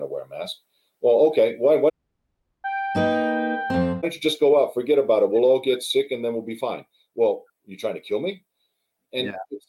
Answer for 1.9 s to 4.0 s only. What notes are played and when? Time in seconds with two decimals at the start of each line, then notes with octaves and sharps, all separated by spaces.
2.64 G5
2.95 A#3 D#4 B4
3.70 F2 C4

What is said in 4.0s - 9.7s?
don't you just go out? Forget about it. We'll all get sick and then we'll be fine. Well, you're trying to kill me? And yeah. it's